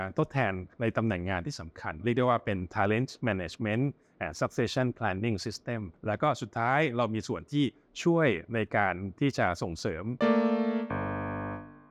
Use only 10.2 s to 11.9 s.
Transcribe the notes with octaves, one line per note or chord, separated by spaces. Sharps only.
A3 A#3 D5
G1